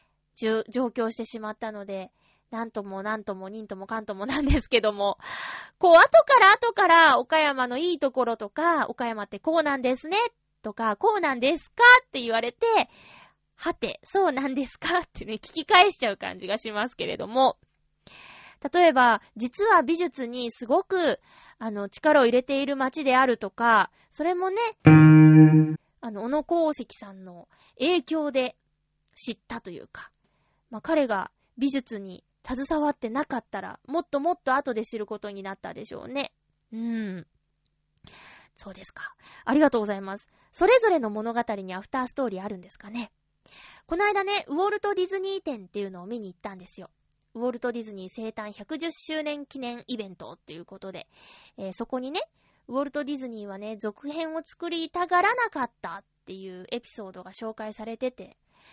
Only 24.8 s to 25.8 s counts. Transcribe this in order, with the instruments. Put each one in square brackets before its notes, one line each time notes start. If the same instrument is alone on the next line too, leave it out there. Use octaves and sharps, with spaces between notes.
[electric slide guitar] D#3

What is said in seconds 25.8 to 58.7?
あの、小野功石さんの影響で知ったというか、まあ、彼が美術に携わってなかったら、もっともっと後で知ることになったでしょうね。うーん。そうですか。ありがとうございます。それぞれの物語にアフターストーリーあるんですかね。この間ね、ウォルト・ディズニー展っていうのを見に行ったんですよ。ウォルト・ディズニー生誕110周年記念イベントっていうことで、えー、そこにね、ウォルト・ディズニーはね、続編を作りたがらなかったっていうエピソードが紹介されてて、